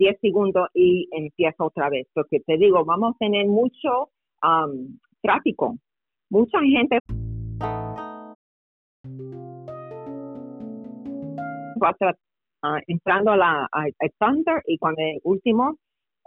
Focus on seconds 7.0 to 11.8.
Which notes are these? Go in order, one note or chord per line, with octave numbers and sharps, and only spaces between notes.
A1
A3 B3 D#4
D#4 D#5
C3
G4
F4
D#5
A4
C#4
B3
A3
B3
C#4
D#3
F5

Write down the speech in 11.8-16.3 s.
va a estar uh, entrando a la Thunder y cuando el último,